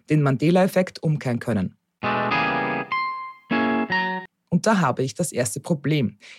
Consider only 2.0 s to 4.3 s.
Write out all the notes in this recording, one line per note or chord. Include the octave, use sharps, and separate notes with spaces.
B2 G#3 A3 D4
C#3 E3 G3 A#3 B3 G#4
C6
A#3 C#4 E4 G#4
F#3 A#5